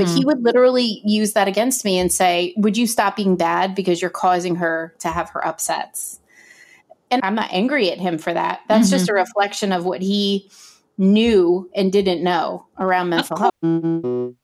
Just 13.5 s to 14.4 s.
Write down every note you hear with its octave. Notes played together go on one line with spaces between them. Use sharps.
E3
E3
B2